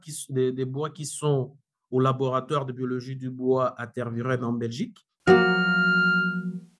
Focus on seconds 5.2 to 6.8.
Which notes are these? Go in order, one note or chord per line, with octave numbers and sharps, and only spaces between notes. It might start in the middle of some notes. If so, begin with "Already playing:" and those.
F3 F#3 A#3 F#4 F6